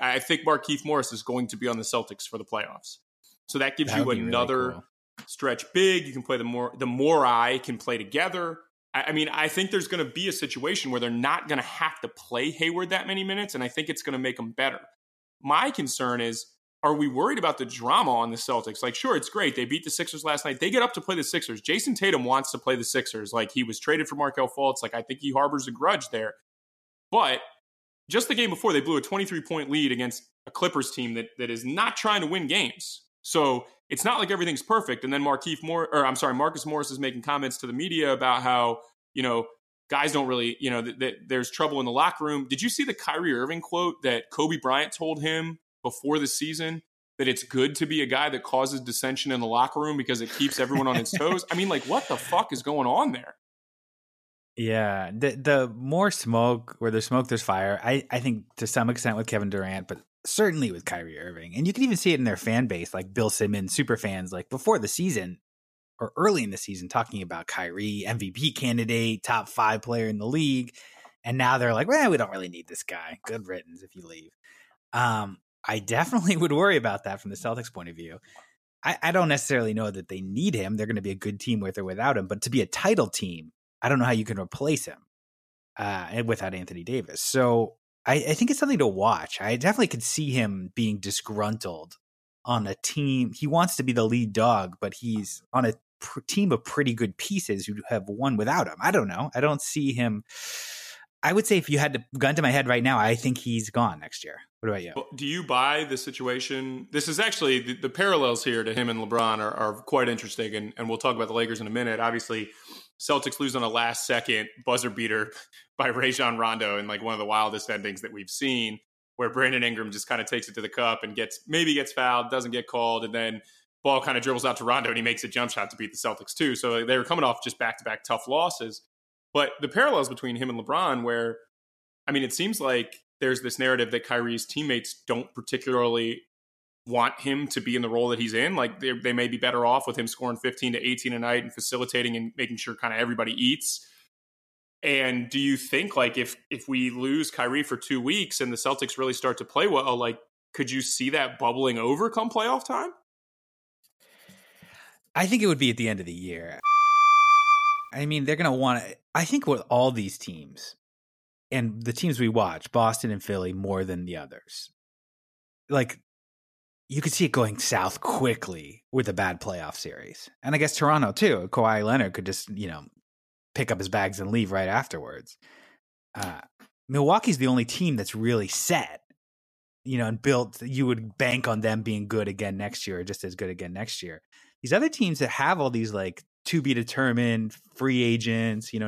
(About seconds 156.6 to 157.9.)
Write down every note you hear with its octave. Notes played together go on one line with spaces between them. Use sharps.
D6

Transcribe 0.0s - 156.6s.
I think Markieff Morris is going to be on the Celtics for the playoffs, so that gives That you be really another cool. stretch big. You can play the more the more I can play together. I, I mean, I think there's going to be a situation where they're not going to have to play Hayward that many minutes, and I think it's going to make them better. My concern is. Are we worried about the drama on the Celtics? Like, sure, it's great. They beat the Sixers last night. They get up to play the Sixers. Jayson Tatum wants to play the Sixers. Like, he was traded for Markelle Fultz. Like, I think he harbors a grudge there. But just the game before, they blew a 23 point lead against a Clippers team that, that is not trying to win games. So it's not like everything's perfect. And then Markieff Moore, or I'm sorry, Marcus Morris is making comments to the media about how, you know, guys don't really, you know, that, that there's trouble in the locker room. Did you see the Kyrie Irving quote that Kobe Bryant told him before the season that it's good to be a guy that causes dissension in the locker room because it keeps everyone on its toes? I mean, like, what the fuck is going on there? Yeah, the the more smoke, where there's smoke, there's fire. I I think to some extent with Kevin Durant, but certainly with Kyrie Irving, and you can even see it in their fan base, like Bill Simmons, super fans, like before the season or early in the season, talking about Kyrie, MVP candidate, top five player in the league, and now they're like, well, we don't really need this guy. Good riddance if you leave. Um, I definitely would worry about that from the Celtics point of view. I, I don't necessarily know that they need him. They're going to be a good team with or without him, but to be a title team, I don't know how you can replace him uh, without Anthony Davis. So I, I think it's something to watch. I definitely could see him being disgruntled on a team. He wants to be the lead dog, but he's on a team of pretty good pieces who have won without him. I don't know. I don't see him. I would say if you had to gun to my head right now, I think he's gone next year. What about you? Do you buy the situation? This is actually the, the parallels here to him and LeBron are, are quite interesting, and, and we'll talk about the Lakers in a minute. Obviously, Celtics lose on a last second buzzer beater by Rajon Rondo in like one of the wildest endings that we've seen, where Brandon Ingram just kind of takes it to the cup and gets maybe gets fouled, doesn't get called, and then ball kind of dribbles out to Rondo and he makes a jump shot to beat the Celtics too. So they were coming off just back to back tough losses. But the parallels between him and LeBron, where I mean, it seems like there's this narrative that Kyrie's teammates don't particularly want him to be in the role that he's in. Like they, they may be better off with him scoring 15 to 18 a night and facilitating and making sure kind of everybody eats. And do you think like if if we lose Kyrie for two weeks and the Celtics really start to play well, like could you see that bubbling over come playoff time? I think it would be at the end of the year.